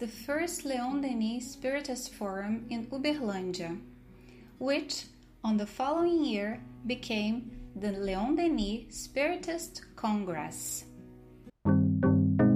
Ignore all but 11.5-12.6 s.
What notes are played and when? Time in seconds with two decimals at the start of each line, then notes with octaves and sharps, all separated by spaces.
11.65 G2 D#3 G3 C4
12.03 G2 D#3 G3 C4
12.39 B2 G#3 C4 D#4